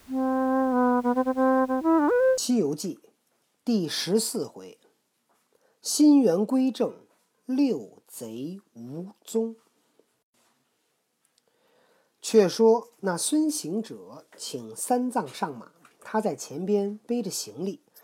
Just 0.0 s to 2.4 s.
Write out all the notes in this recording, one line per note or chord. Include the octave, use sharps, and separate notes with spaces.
C4
B3
B3
C4
C4
C4
C4
E4
D4
B4
C5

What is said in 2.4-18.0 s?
西游记第十四回：心猿归正，六贼无踪。却说那孙行者请三藏上马，他在前边背着行李，